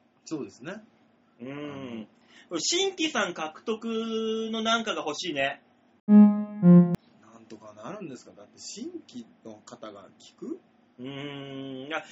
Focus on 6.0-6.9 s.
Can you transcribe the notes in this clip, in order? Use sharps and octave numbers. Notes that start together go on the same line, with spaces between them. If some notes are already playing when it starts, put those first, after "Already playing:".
G#3
F3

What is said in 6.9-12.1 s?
なんとかなるんですか？だって新規の方が聞く？うーん。